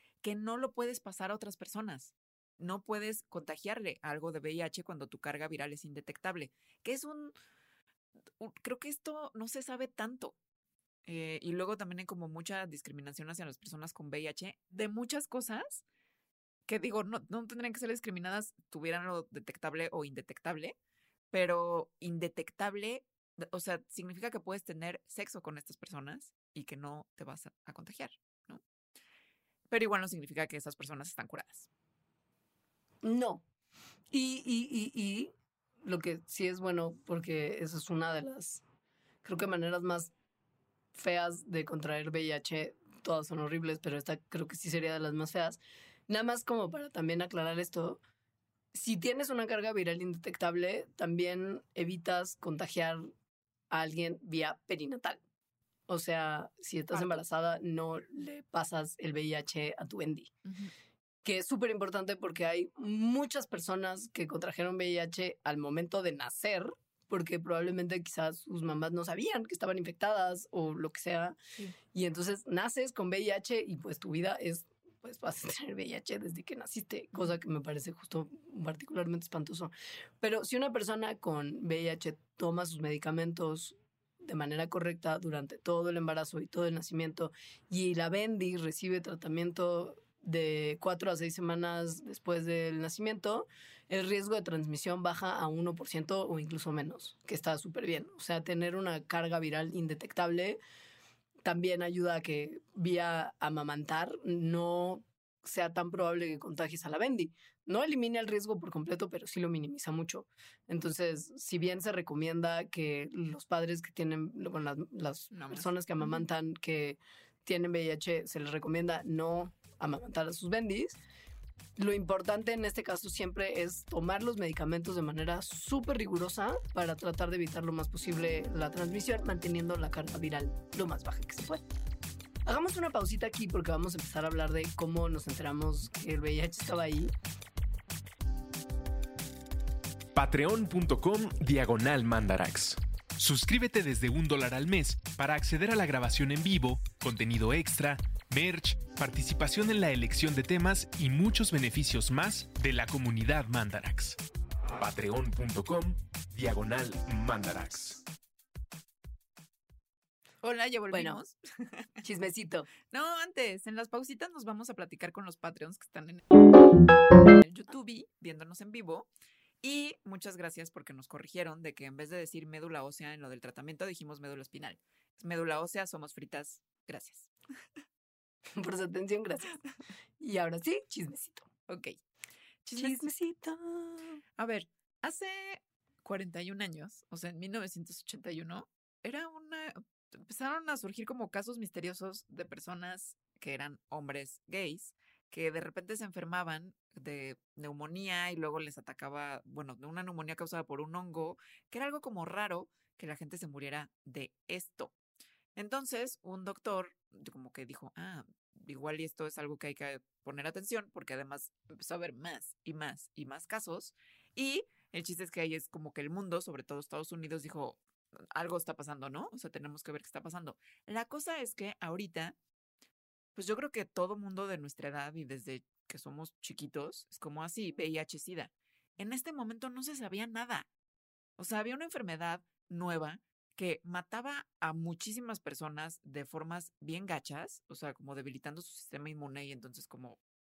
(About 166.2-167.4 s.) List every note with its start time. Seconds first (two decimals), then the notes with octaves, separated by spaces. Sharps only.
166.31 G#3 D4 F#4
166.53 C#4 D4 F#4 G#4 C5 D5
166.72 E2 F3
166.88 B4 G#5 E6 G#6
167.10 C2 F#2 F3 C5 C#5 A#5
167.26 G#3 F4 D5 E6 G6 C7